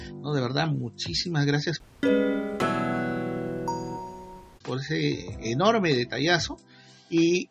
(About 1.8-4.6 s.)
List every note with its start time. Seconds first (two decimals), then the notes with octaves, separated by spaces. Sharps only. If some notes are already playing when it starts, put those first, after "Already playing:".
2.03 G3 G#3 C#4 B4
2.60 B2 E3 F#3 G3 E6
3.68 A#5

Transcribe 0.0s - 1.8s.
¿no? De verdad, muchísimas gracias